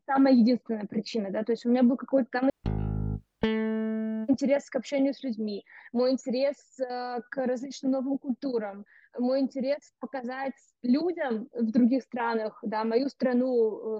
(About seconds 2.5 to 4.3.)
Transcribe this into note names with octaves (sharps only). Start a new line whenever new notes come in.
G#1
A3